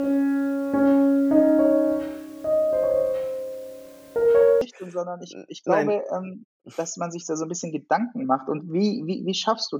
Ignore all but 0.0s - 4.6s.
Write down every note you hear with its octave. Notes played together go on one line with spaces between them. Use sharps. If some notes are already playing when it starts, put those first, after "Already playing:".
Already playing: C#4
C#4
D#4
C#5
D#5
C5
C#5
C5
A#4
C#5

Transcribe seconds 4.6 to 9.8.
Richtung, sondern ich, ich glaube, ähm, dass man sich da so ein bisschen Gedanken macht und wie, wie, wie schaffst du